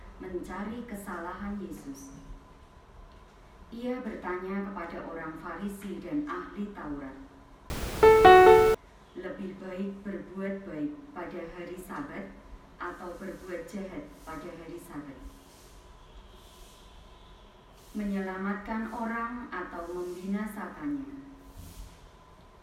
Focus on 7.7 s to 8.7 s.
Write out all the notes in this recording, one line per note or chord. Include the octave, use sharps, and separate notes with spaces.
A4
F#4
A4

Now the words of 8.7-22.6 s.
lebih baik berbuat baik pada hari Sabat atau berbuat jahat pada hari Sabat? Menyelamatkan orang atau membinasakannya?